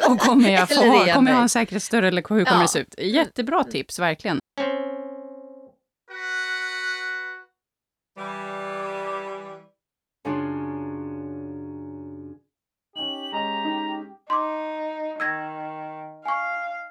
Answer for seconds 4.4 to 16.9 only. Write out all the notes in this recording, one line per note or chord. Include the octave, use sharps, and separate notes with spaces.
C4 C#4
F#4 B4 F#5
E3 G3
F#2 C#3 D4 F4
C#4 D#4 G4 F#7
G#3 C#4 D#5 A#5
D#4
D#4 C6 D6
D#3 E6 G#6 A#6
F5 G#5 C#6